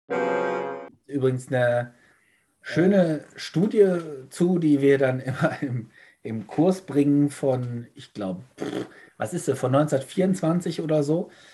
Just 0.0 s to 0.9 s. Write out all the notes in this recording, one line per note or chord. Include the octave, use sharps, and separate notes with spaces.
C#3 F3 F#3 B3 C4 G4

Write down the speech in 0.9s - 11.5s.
Übrigens eine schöne Studie zu, die wir dann immer im, im Kurs bringen von, ich glaube, was ist das, von 1924 oder so,